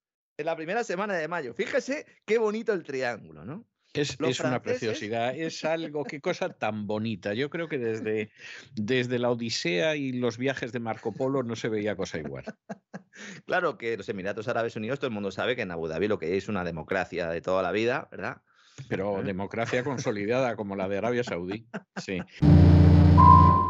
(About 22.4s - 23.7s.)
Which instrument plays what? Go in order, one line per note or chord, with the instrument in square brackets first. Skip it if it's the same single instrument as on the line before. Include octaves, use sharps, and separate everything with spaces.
[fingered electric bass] F2 G#2 D3
[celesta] B5 C6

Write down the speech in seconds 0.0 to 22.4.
en la primera semana de mayo. Fíjese qué bonito el triángulo, ¿no? Es, una preciosidad, es algo, qué cosa tan bonita. Yo creo que desde, desde la Odisea y los viajes de Marco Polo no se veía cosa igual. claro que los Emiratos Árabes Unidos, todo el mundo sabe que en Abu Dhabi lo que es una democracia de toda la vida, ¿verdad? Pero democracia consolidada como la de Arabia Saudí. Sí.